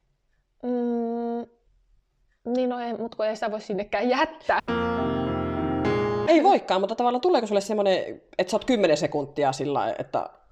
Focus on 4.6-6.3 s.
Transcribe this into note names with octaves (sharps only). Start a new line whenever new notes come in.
F2 A#3
C3 D#3
F2
C3 D#3
A#2 G#3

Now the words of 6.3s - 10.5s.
Ei voikaan, mutta tavallaan tuleeko sulle semmoinen, että sä oot 10 sekuntia sillä että